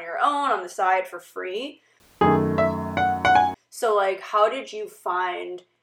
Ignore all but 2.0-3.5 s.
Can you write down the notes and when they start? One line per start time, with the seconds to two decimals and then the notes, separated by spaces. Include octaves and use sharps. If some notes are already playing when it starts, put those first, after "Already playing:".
2.21 F#2 D#3 A3 G#4
2.58 E5
2.97 F#5
3.25 F#5
3.35 G#5